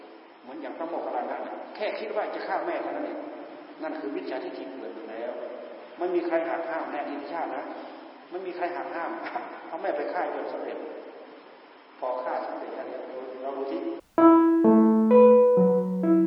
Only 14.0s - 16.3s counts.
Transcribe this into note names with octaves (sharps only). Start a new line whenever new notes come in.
E4
A3
B4
F#3
E4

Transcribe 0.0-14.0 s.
เหมือนอย่างพระโมคคัลลานะแค่คิดว่าจะฆ่าแม่เท่านั้นเองนั่นคือวิชาที่จิตเกิดอยู่แล้วไม่มีใครหักห้ามแน่ที่ชาตินะไม่มีใครหักห้ามเอาแม่ไปฆ่าจนสำเร็จพอฆ่าสำเร็จแล้วเราดูที่